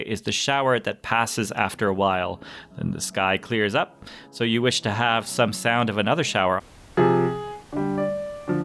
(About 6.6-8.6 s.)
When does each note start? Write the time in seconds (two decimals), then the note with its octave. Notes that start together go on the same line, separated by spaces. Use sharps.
6.97 C3 F3 G#4
7.72 D3 G3
7.98 D5
8.48 D3 F3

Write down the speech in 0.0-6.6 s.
is the shower that passes after a while. Then the sky clears up, so you wish to have some sound of another shower